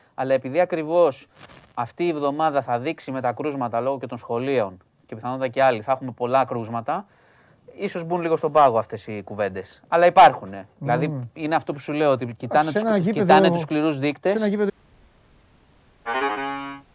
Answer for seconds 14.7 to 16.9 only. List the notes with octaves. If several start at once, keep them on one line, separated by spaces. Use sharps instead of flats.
A#2
C3
C#3
G#2
C#3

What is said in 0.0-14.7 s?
αλλά επειδή ακριβώς αυτή η εβδομάδα θα δείξει με τα κρούσματα λόγω και των σχολείων και πιθανότατα και άλλοι θα έχουμε πολλά κρούσματα, ίσως μπουν λίγο στον πάγο αυτές οι κουβέντες. Αλλά υπάρχουν. Δηλαδή είναι αυτό που σου λέω ότι κοιτάνε, σε τους, ένα γήπεδο- κοιτάνε τους σκληρούς Σε δείκτες. ένα γήπεδο